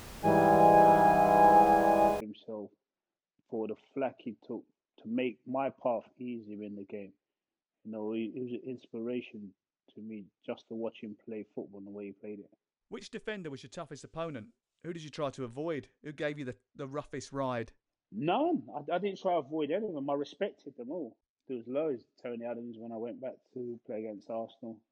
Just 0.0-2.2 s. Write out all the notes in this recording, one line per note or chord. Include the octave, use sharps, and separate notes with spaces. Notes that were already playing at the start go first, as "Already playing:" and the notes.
G#2 E3 G3 G#3 G#5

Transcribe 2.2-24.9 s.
himself for the flack he took to make my path easier in the game. You know, he was an inspiration to me just to watch him play football and the way he played it. Which defender was your toughest opponent? Who did you try to avoid? Who gave you the, the roughest ride? None. I, I didn't try to avoid any of them. I respected them all. There was loads. Tony Adams when I went back to play against Arsenal.